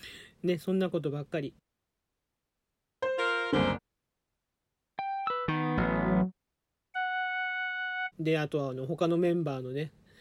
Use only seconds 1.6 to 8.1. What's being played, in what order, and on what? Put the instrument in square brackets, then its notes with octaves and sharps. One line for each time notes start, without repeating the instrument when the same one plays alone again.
[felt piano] C5
[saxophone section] F4 A#4
[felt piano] F#1 C2 D3 [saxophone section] C#4 D4 C5
[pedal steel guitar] G5
B4 E6
[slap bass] D#3 [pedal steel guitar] B3
[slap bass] A1 [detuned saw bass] F#3
[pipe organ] F#5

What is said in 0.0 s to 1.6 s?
ね、そんなことばっかり。